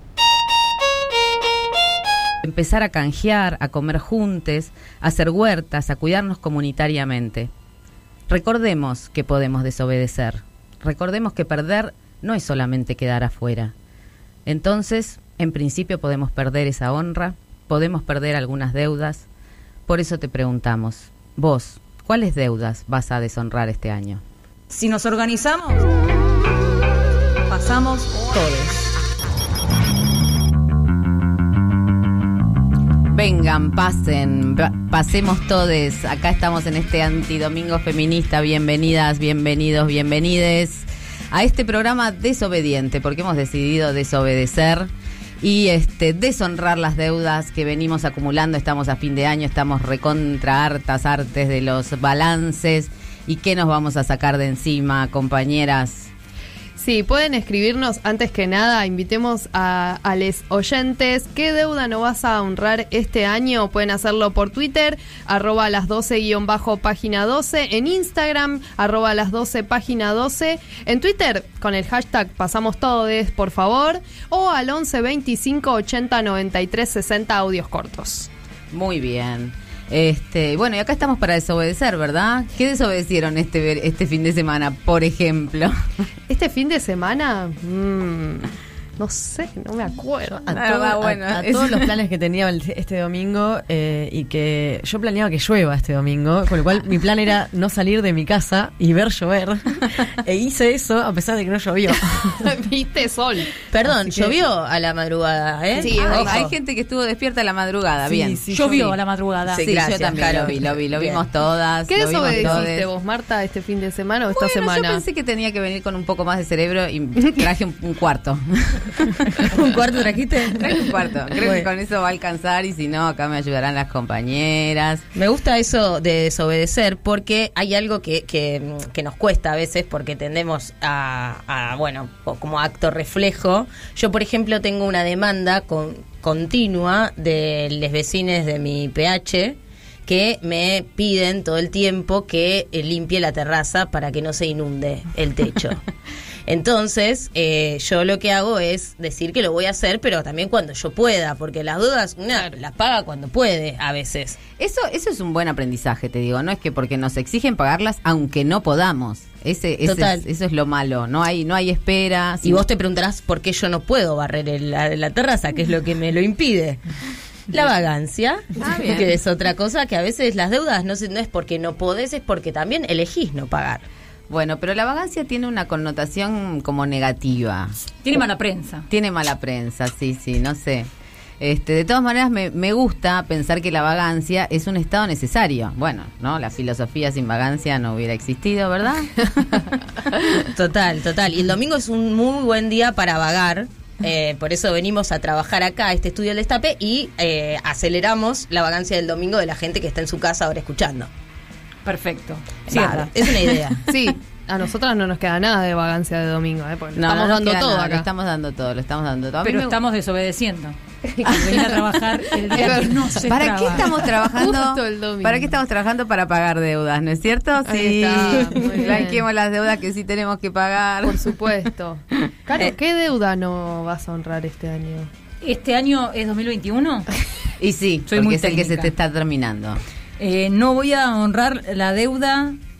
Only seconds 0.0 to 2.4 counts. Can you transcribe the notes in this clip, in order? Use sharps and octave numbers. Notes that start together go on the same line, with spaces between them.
A#5
A#5
C#5
A#4
A#4
F5
G#5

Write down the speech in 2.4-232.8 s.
empezar a canjear, a comer juntos, a hacer huertas, a cuidarnos comunitariamente. Recordemos que podemos desobedecer. Recordemos que perder no es solamente quedar afuera. Entonces, En principio podemos perder esa honra, podemos perder algunas deudas. Por eso te preguntamos, vos, ¿cuáles deudas vas a deshonrar este año? Si nos organizamos, pasamos todos. Vengan, pasen, pa- pasemos todos. Acá estamos en este antidomingo feminista. Bienvenidas, bienvenidos, bienvenides a este programa desobediente, porque hemos decidido desobedecer y este deshonrar las deudas que venimos acumulando. Estamos a fin de año, estamos recontra hartas, artes de los balances. ¿Y qué nos vamos a sacar de encima, compañeras? Sí, pueden escribirnos antes que nada, invitemos a, a les oyentes. ¿Qué deuda no vas a honrar este año? Pueden hacerlo por Twitter, arroba las 12 guion bajo página 12, en Instagram, arroba las 12 página 12, en Twitter con el hashtag pasamos todes, por favor, o al 11 25 80 93 60 audios cortos. Muy bien. Este, bueno, y acá estamos para desobedecer, ¿verdad? ¿Qué desobedecieron este este fin de semana, por ejemplo? Este fin de semana, mm, no sé, no me acuerdo. a, La todo- verdad, a- bueno, a es- todos los planes que tenía el- este domingo eh, y que yo planeaba que llueva este domingo, con lo cual mi plan era no salir de mi casa y ver llover. e hice eso a pesar de que no llovió. Viste sol. Perdón, que- llovió a la madrugada, ¿eh? Sí, ojo. hay gente que estuvo despierta a la madrugada, Sí, bien. sí, Llovió a la madrugada. Sí, Sí, yo gracias, también lo vi, lo vi, lo Bien. vimos todas. ¿Qué desobedeciste vos, Marta, este fin de semana o esta Bueno, semana? yo pensé que tenía que venir con un poco más de cerebro y traje un, un cuarto. ¿Un cuarto trajiste? traje un cuarto. Creo que con eso va a alcanzar y si no, acá me ayudarán las compañeras. Me gusta eso de desobedecer porque hay algo que, que, que nos cuesta a veces porque tendemos a, a, bueno, como acto reflejo. Yo, por ejemplo, tengo una demanda con, continua de los vecinos de mi PH que me piden todo el tiempo que limpie la terraza para que no se inunde el techo. Entonces, eh, yo lo que hago es decir que lo voy a hacer, pero también cuando yo pueda, porque las dudas una las paga cuando puede a veces. Eso, eso es un buen aprendizaje, te digo. No es que porque nos exigen pagarlas, aunque no podamos. Ese, ese Total. es- eso es lo malo. No hay, no hay espera. Y vos te preguntarás por qué yo no puedo barrer el- la, la terraza, que es lo que me lo impide. La vagancia, Ah, que es otra cosa que a veces las deudas no, no es porque no podés, es porque también elegís no pagar. Bueno, pero la vagancia tiene una connotación como negativa. Tiene mala prensa. Tiene mala prensa, sí, sí, no sé. Este, de todas maneras, me, me gusta pensar que la vagancia es un estado necesario. Bueno, ¿no? La filosofía sin vagancia no hubiera existido, ¿verdad? Total, total. Y el domingo es un muy buen día para vagar. eh, por eso venimos a trabajar acá, a este estudio del Destape, y eh, aceleramos la vagancia del domingo de la gente que está en su casa ahora escuchando. Perfecto. Claro, es una idea. Sí, a nosotras no nos queda nada de vagancia de domingo, ¿eh? Porque No, estamos no nos dando queda todo nada, acá. Lo estamos dando todo, lo estamos dando todo. A mí Pero me- estamos desobedeciendo. Venir a trabajar el día que no se ¿Para qué trabaja. estamos trabajando? Justo el domingo. ¿Para qué estamos trabajando? Para pagar deudas, ¿no es cierto? Ahí está, muy bien. Blanqueemos las deudas que sí tenemos que pagar. Por supuesto. Caro, Eh. ¿qué deuda no vas a honrar este año? Este año es 2021. Y sí, Soy porque muy es el que se técnica. te está terminando. Eh, no voy a honrar la deuda